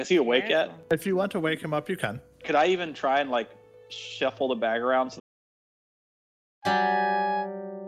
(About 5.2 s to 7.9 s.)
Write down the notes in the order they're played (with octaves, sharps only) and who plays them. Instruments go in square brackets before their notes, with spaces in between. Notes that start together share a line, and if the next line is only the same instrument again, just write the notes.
[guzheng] F#3 G3 G4 [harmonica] G#5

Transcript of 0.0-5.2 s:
Is he awake yet? If you want to wake him up, you can. Could I even try and like shuffle the bag around so